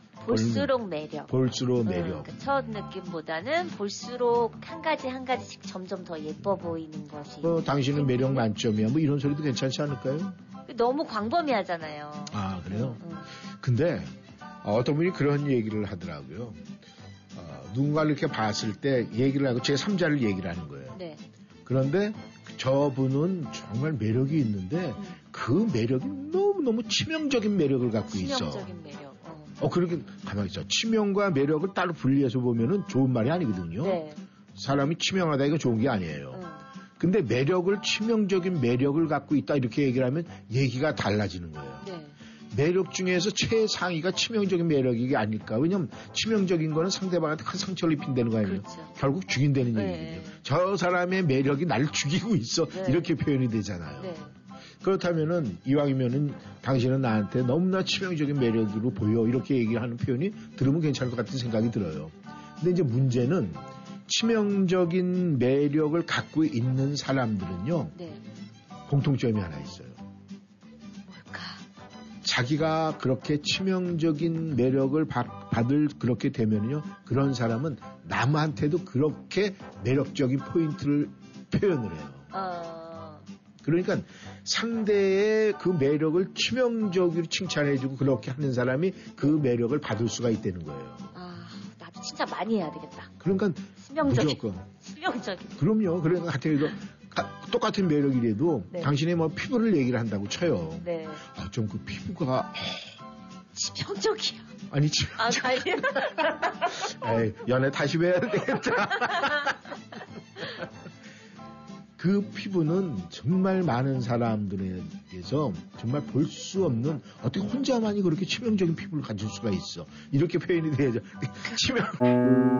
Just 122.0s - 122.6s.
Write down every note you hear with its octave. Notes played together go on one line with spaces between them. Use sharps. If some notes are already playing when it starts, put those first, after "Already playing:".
Already playing: B2
C3